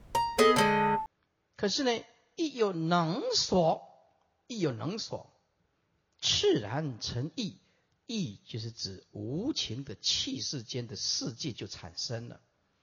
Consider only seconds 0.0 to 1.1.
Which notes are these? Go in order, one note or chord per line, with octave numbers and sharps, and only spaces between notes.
A#5
B3 G#4 A4 D#5
D3 G#3 D#5 A5